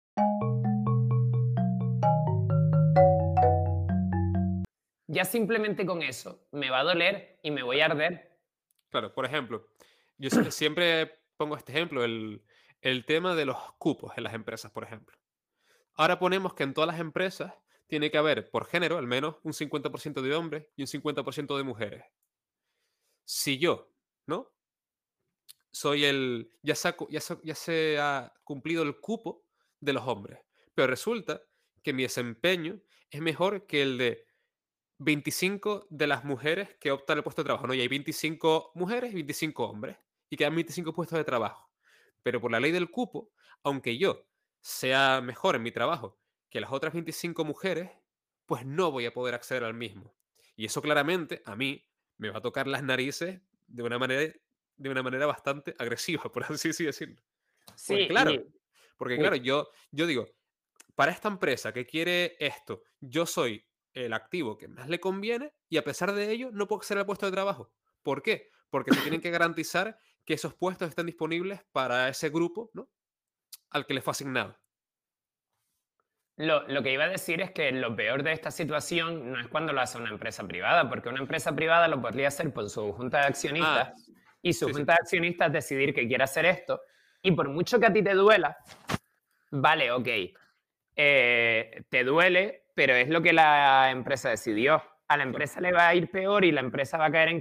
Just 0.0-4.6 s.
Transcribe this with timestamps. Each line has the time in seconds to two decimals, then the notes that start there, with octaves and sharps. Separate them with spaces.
0.17 G#3 D#5 G#5
0.41 B2
0.64 G#3
0.87 B2
1.11 B2
1.33 B2
1.57 F#3
1.80 B2
2.03 D#3 D#5 G#5
2.27 G#2
2.50 D#3
2.73 D#3
2.96 F#2 C#5 F#5
3.20 F#2
3.37 F#5
3.42 F#2 B4 D#5
3.66 F#2
3.89 F#3
4.12 F#2
4.35 F#3